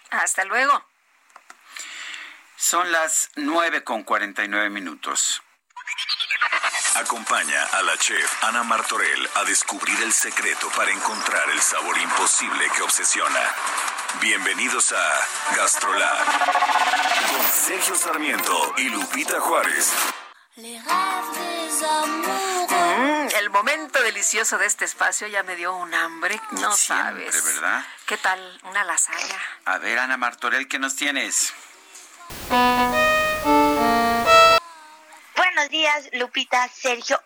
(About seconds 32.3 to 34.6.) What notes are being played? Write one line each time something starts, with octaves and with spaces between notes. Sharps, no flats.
B3
D#5
D4 A4
A#3
A#4 E5